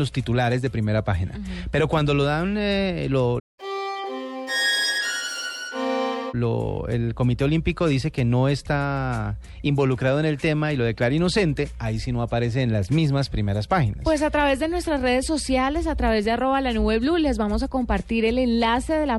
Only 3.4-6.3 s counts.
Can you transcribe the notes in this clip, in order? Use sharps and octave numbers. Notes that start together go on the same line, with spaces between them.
G4
C4
G#6 A#6
F6 F#6
A#3 C4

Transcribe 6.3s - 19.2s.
lo- el Comité Olímpico dice que no está involucrado en el tema y lo declara inocente, ahí sí no aparece en las mismas primeras páginas. Pues a través de nuestras redes sociales, a través de arroba la nube blue, les vamos a compartir el enlace de la